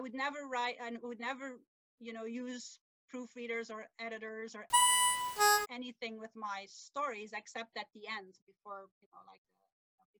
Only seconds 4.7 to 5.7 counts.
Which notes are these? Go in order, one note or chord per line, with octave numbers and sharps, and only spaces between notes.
B5
G#4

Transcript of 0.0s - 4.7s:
would never write and would never, you know, use proofreaders or editors or